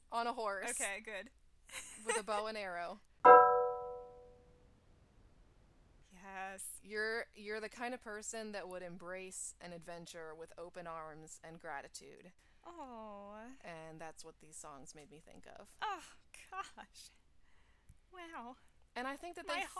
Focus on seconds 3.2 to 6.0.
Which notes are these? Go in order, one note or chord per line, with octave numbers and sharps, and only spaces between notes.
B4 D5 F#5 B5 E6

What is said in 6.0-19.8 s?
yes you're you're the kind of person that would embrace an adventure with open arms and gratitude oh and that's what these songs made me think of oh gosh wow and I think that they